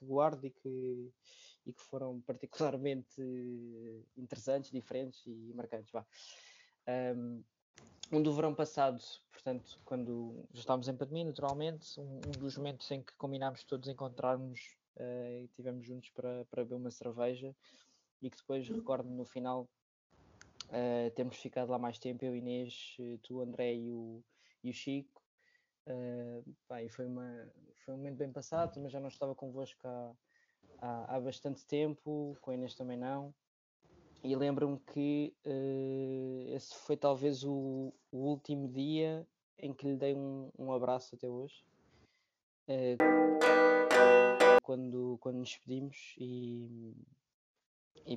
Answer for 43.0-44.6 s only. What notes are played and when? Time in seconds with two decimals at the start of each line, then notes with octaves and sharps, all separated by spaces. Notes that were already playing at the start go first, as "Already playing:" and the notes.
Already playing: D#3 G3 B3
43.41 D#3 G3 B3
43.91 B2 G3 B3
44.40 B2 G3 B3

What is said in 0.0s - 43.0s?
guardo e que, e que foram particularmente interessantes, diferentes e marcantes. Vá. Um, um do verão passado, portanto, quando já estávamos em pandemia, naturalmente, um, um dos momentos em que combinámos todos encontrarmos uh, e estivemos juntos para, para beber uma cerveja e que depois recordo no final Uh, temos ficado lá mais tempo, eu, Inês, tu, o André e o, e o Chico. Uh, pá, foi, uma, foi um momento bem passado, mas já não estava convosco há, há, há bastante tempo, com a Inês também não. E lembro-me que uh, esse foi talvez o, o, último dia em que lhe dei um, um abraço até hoje, uh,